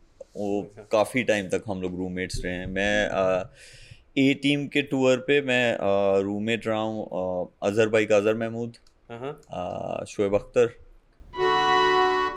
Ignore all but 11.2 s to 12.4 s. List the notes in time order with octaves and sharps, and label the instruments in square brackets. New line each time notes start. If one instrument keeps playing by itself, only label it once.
[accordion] D3 F#4 [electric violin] B5